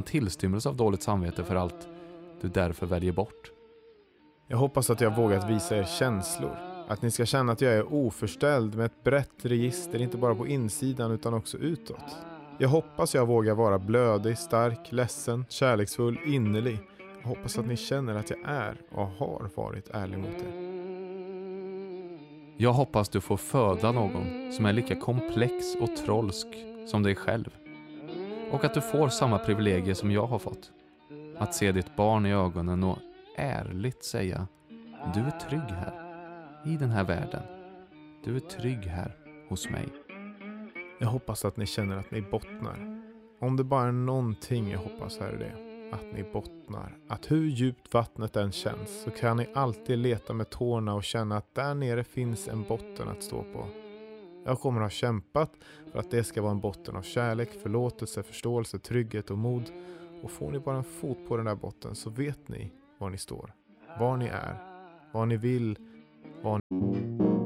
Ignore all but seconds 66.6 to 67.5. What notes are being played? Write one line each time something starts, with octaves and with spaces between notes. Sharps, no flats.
F#2
G2 A#2
G#2 F#3 A#3